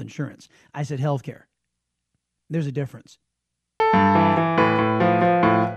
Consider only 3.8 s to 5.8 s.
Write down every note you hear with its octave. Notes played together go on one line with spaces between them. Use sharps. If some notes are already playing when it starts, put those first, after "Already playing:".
Already playing: A4
G2
E3
E3
A2 B4
A2
F3
F3
A2